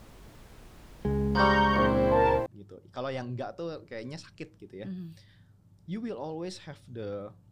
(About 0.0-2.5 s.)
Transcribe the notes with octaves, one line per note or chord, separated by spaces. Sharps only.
C#2 G#3
F3 G3 A#5 C#6 G6
A#1 C4 E4 C5
A#4 A5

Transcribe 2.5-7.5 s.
gitu. Kalau yang enggak tuh kayaknya sakit gitu ya. Hmm. You will always have the